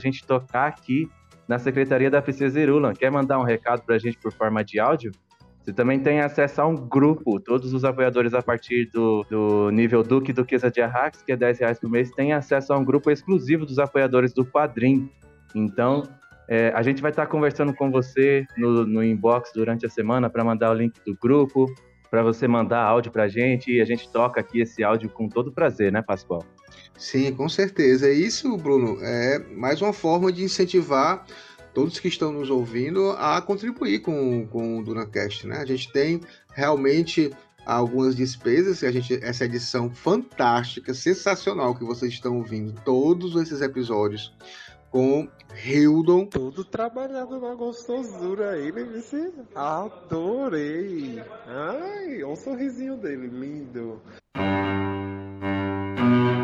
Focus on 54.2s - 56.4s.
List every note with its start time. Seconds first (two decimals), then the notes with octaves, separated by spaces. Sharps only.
54.35 G2
55.42 G2
55.96 B2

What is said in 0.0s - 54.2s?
gente tocar aqui na Secretaria da Princesa Irulan. Quer mandar um recado para a gente por forma de áudio? Você também tem acesso a um grupo. Todos os apoiadores a partir do, do nível Duque Duquesa de Arrax, que é 10 reais por mês, têm acesso a um grupo exclusivo dos apoiadores do Padrim. Então, é, a gente vai estar conversando com você no, no inbox durante a semana para mandar o link do grupo, para você mandar áudio para a gente e a gente toca aqui esse áudio com todo prazer, né, Pascoal? Sim, com certeza. Isso, Bruno, é mais uma forma de incentivar todos que estão nos ouvindo a contribuir com, com o DunaCast, né? A gente tem realmente algumas despesas, a gente, essa edição fantástica, sensacional que vocês estão ouvindo, todos esses episódios com Hildon. Tudo trabalhado na gostosura ele disse, adorei. Ai, olha o sorrisinho dele, lindo.